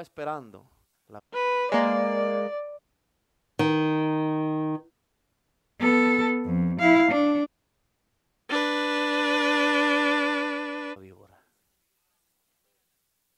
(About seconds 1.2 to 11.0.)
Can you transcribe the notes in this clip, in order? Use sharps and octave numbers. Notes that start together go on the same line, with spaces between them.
B4
G#3 A#3 D5
D#3
B3 A4
F2
E4 F5
D4
D4 B4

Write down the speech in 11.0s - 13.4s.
víbora.